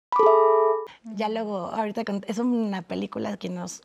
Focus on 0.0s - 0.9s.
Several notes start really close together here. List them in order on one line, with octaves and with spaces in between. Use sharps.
B5 D6 A4 G#4 E5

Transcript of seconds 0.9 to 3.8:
Ya luego, ahorita es una película que no